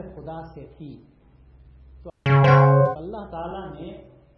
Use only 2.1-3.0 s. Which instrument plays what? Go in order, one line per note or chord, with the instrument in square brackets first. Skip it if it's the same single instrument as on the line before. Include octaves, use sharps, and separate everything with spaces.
[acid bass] C#3
[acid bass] C#3 [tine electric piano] C5 F#5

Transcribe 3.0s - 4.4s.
اللہ تعالی نے